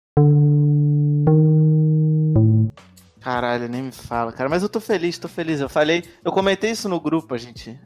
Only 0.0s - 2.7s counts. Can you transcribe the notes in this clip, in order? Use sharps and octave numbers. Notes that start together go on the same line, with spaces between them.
D3
D#3
A2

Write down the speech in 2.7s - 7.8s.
Caralho, nem me fala, cara. Mas eu tô feliz, tô feliz. Eu falei, eu comentei isso no grupo, a gente.